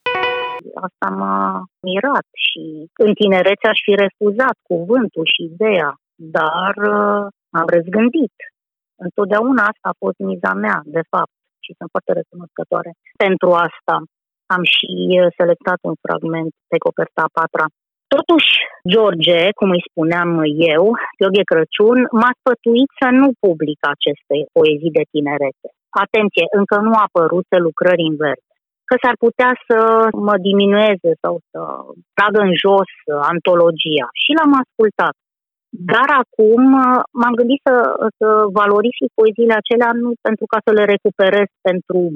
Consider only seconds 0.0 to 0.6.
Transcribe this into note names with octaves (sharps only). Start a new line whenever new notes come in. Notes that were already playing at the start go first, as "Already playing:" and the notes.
B4
F#4
B4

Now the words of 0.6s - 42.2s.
asta m-a mirat și în tinerețe aș fi refuzat cuvântul și ideea, dar uh, am răzgândit. Întotdeauna asta a fost miza mea, de fapt, și sunt foarte recunoscătoare pentru asta. Am și uh, selectat un fragment pe coperta a patra. Totuși, George, cum îi spuneam eu, Gheorghe Crăciun, m-a sfătuit să nu public aceste poezii de tinerețe. Atenție, încă nu a apărut lucrări în verde că s-ar putea să mă diminueze sau să tragă în jos antologia. Și l-am ascultat. Dar acum uh, m-am gândit să, să valorific poeziile acelea nu pentru ca să le recuperez pentru